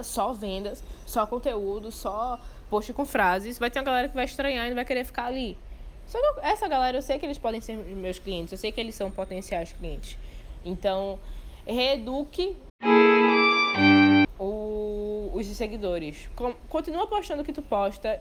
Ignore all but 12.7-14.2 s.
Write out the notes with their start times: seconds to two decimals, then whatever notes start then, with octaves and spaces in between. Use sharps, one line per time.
12.84 A#3 E4 G#4 A4
13.31 D6
13.75 G2 D4 G5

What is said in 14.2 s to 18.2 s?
o, os seguidores. Com, continua postando o que tu posta